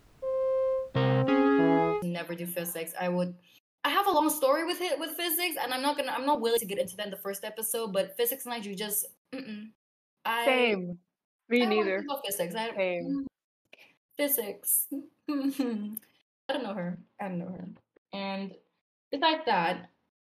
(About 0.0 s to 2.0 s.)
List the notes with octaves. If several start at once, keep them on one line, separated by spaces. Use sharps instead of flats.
C5
C3 C4 A#4
C#4 G#4
E3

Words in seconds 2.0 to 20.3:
never do physics. I would I have a long story with it with physics, and I'm not gonna I'm not willing to get into that in the first episode. But physics and I do just mm-mm. I, same. Me I neither. physics. I, same. Physics. I don't know her. I don't know her. And besides that,